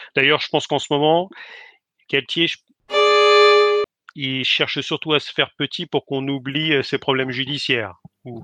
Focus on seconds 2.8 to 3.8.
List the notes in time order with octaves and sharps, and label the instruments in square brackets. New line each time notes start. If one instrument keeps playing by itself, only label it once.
[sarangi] G#4 [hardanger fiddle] D5